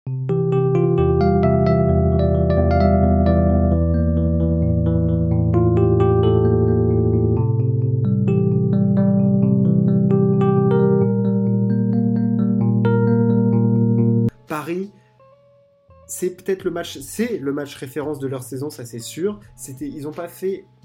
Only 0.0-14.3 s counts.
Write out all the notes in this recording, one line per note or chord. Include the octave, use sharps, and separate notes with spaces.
C3
E3 G4
C3 G4
E3 F4
E2 G4
G3 F5
C3 E5
E3 E5
E2
E3
D5
E3
D5
E2
F5
G3 E5
E2
E3 D5
E2
E3
A#3
E3
E3
A2
E3
E3
A2
A2 F4
A2 G4
A2 G4
A2 A4
A#3
A#3
A2
A2
C3
C3
C3
G3
E3 G4
C3
G3
G3
C3
C3
E3
G3
C3 G4
C3
G4
C3
A#4
G3
A#2
G3
A#2
A#3
A#3
A#3
G3
A#2
A#2 A#4
A#3
G3
A#2
A#2
A#2